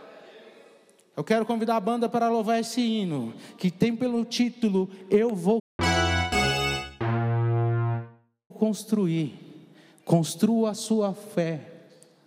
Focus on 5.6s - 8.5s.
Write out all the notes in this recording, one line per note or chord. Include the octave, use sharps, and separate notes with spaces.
F2 E4 F#5
C#2 G#4 F#5 E7
A#2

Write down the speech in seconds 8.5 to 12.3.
Construir. Construa a sua fé